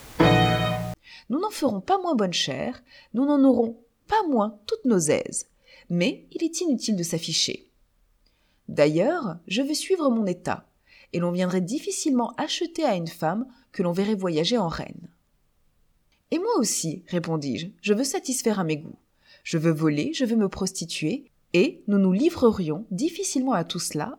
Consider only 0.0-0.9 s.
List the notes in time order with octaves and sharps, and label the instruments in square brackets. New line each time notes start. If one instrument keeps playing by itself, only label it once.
[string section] A#1 D#5 F#5 [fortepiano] D3 E3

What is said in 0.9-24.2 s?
Nous n'en ferons pas moins bonne chère, nous n'en aurons pas moins toutes nos aises. Mais il est inutile de s'afficher. D'ailleurs, je vais suivre mon état, et l'on viendrait difficilement acheter à une femme que l'on verrait voyager en reine. Et moi aussi, répondis-je, je veux satisfaire à mes goûts. Je veux voler, je veux me prostituer, et nous nous livrerions difficilement à tout cela